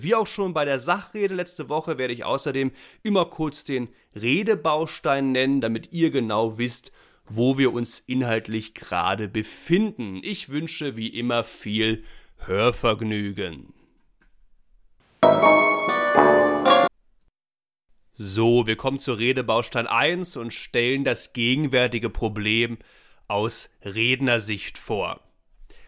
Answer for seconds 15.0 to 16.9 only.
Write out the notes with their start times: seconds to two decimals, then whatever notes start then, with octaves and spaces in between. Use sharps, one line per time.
15.23 G#1 D#4 B4 E5
15.42 G#3 D#4 C#6
15.89 B3 D5
16.15 D2 A#2 G#4
16.66 C4 D4 C#5 F5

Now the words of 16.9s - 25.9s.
So, wir kommen zur Redebaustein 1 und stellen das gegenwärtige Problem aus Rednersicht vor.